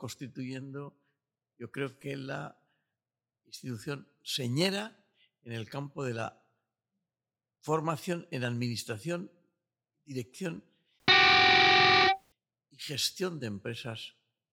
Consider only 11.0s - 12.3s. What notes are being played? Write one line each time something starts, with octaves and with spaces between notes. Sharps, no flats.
F#4 G4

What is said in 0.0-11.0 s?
constituyendo, yo creo que la institución señera en el campo de la formación en administración, dirección